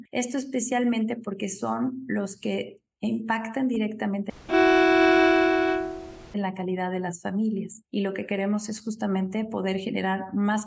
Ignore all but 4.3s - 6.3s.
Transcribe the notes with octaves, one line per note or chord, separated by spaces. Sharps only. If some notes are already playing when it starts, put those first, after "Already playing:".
E4 F#4